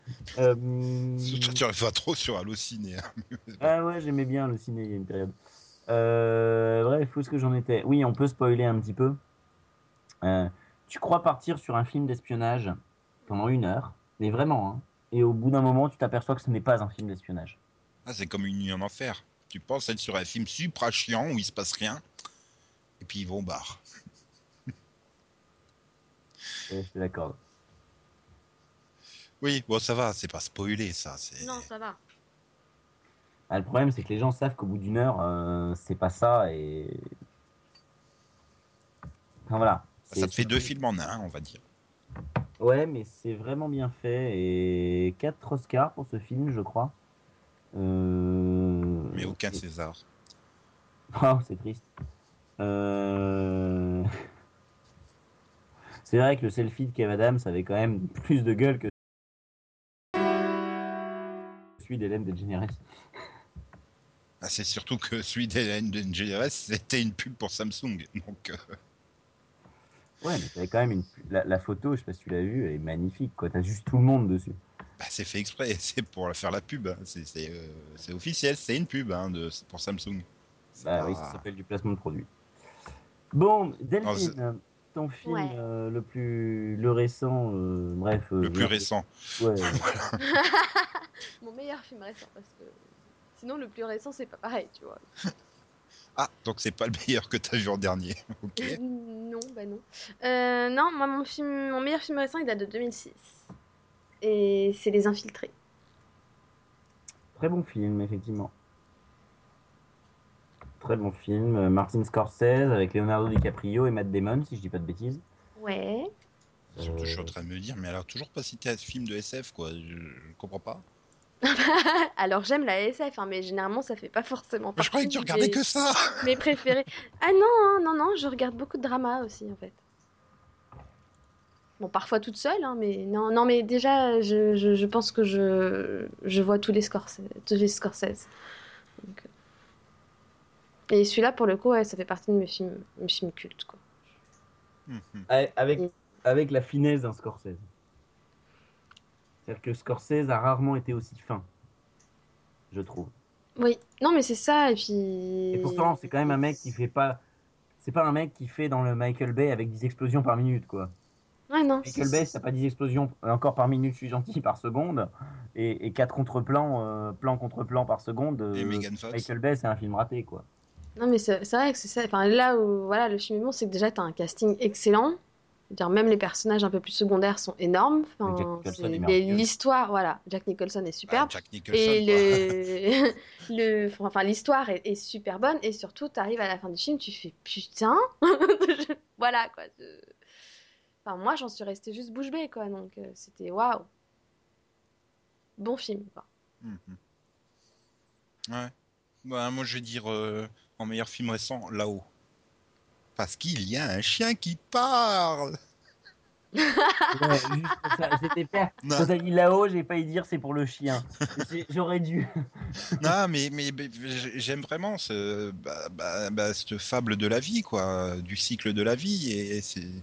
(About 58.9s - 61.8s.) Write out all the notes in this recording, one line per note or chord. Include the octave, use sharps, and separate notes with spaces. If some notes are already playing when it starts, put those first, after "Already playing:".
G3 E4 F#4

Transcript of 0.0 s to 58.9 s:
Euh, tu pas trop sur Allociné. Hein. Ah ouais, j'aimais bien le ciné, il y a une période. Euh, bref, où est-ce que j'en étais? Oui, on peut spoiler un petit peu. Euh, tu crois partir sur un film d'espionnage pendant une heure, mais vraiment, hein, et au bout d'un moment, tu t'aperçois que ce n'est pas un film d'espionnage. Ah, c'est comme une nuit en enfer. Tu penses être sur un film supra chiant où il se passe rien. Et puis ils vont au bar. Ouais, je te l'accorde. Oui, bon, ça va, c'est pas spoilé, ça. c'est- non, ça va. Ah, le problème, c'est que les gens savent qu'au bout d'une heure, euh, c'est pas ça, et. Enfin voilà. Ça te fait deux films en un, on va dire. Ouais, mais c'est vraiment bien fait, et 4 Oscars pour ce film, je crois. Euh... Mais aucun César. Oh, c'est triste. Euh... C'est vrai que le selfie de Kev Adams avait quand même plus de gueule que